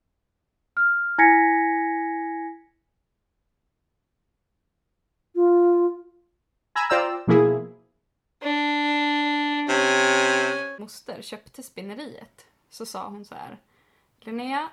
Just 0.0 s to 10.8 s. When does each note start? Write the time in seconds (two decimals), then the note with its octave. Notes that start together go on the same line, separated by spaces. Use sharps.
0.77 F6
1.18 E4 G#5 G#6 A#6 B6 C#7
5.36 F4
6.76 G#5 A#5 B5 E6
6.90 F4 C5 D5 G5 A#5 E6
7.27 B2 F3 A#3 E4 G#4
8.43 D4
9.69 C3 C#4 G#5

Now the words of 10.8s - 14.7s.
moster köpte spinneriet så sa hon så här. Linnea,